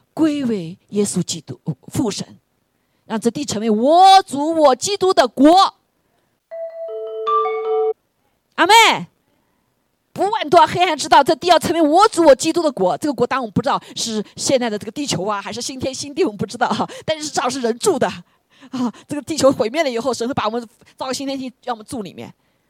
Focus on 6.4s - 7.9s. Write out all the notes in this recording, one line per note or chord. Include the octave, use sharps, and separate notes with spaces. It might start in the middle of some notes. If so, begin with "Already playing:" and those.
E5
E5
A4
A4
A4 D6
F#5
A4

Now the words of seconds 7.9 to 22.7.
阿妹。不万多黑暗知道，这地要成为我主我基督的国。这个国当然我们不知道是现在的这个地球啊，还是新天新地，我们不知道哈。但是至少是人住的啊。这个地球毁灭了以后，神会把我们造个新天地，让我们住里面